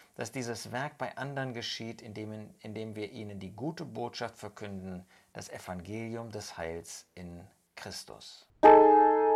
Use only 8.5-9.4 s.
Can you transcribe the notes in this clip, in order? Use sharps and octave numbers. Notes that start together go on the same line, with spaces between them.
D#4 G#4 A4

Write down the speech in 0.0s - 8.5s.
dass dieses Werk bei anderen geschieht, indem, indem wir ihnen die gute Botschaft verkünden, das Evangelium des Heils in Christus.